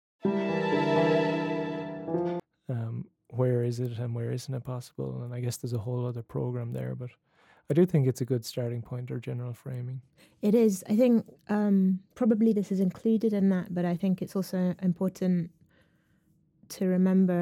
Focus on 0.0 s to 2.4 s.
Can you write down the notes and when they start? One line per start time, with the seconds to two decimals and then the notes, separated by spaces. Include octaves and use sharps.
0.24 G3 E4 A#4 E5 A5
0.49 E3
0.72 D3
0.96 E3
2.08 E3
2.14 F3